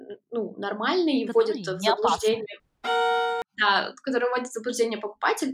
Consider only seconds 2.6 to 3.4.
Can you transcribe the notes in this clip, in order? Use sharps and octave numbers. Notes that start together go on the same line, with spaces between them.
A#4 F#5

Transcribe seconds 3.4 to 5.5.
да, которые вводят в заблуждение покупателя.